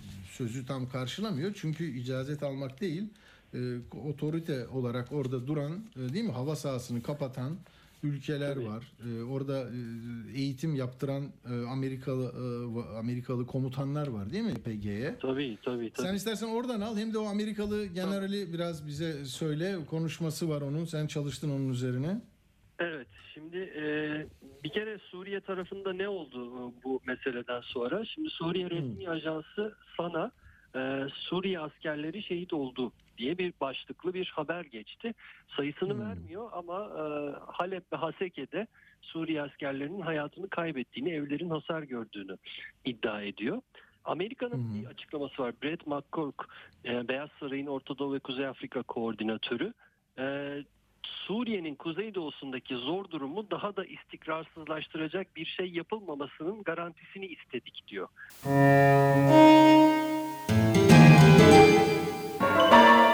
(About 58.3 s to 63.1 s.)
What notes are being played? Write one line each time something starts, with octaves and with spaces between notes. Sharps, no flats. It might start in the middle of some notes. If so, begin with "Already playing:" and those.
C#3
D#4
A2
G3
D2 D#3 A#3 F4 C5 G#5
G3 B4
G#3 D4 E4 A4
G#4 D5 G5
G2 C#5
E4 C5 F#7
A#3 C#5 D5 E5 A#5 A6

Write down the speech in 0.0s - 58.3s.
sözü tam karşılamıyor. Çünkü icazet almak değil otorite olarak orada duran değil mi hava sahasını kapatan ülkeler Tabii. var. E, orada e, eğitim yaptıran e, Amerikalı e, Amerikalı komutanlar var değil mi PG'ye? Tabii tabii. tabii. Sen istersen oradan al hem de o Amerikalı generali biraz bize söyle konuşması var onun. Sen çalıştın onun üzerine. Evet, şimdi e, bir kere Suriye tarafında ne oldu bu meseleden sonra? Şimdi Suriye resmi ajansı sana e, Suriye askerleri şehit oldu diye bir başlıklı bir haber geçti. Sayısını Hmm. vermiyor ama e, Halep ve Haseke'de Suriye askerlerinin hayatını kaybettiğini, evlerin hasar gördüğünü iddia ediyor. Amerika'nın hı. bir açıklaması var. Brett McCork, e, Beyaz Saray'ın Orta Doğu ve Kuzey Afrika koordinatörü. E, Suriye'nin kuzeydoğusundaki zor durumu daha da istikrarsızlaştıracak bir şey yapılmamasının garantisini istedik diyor.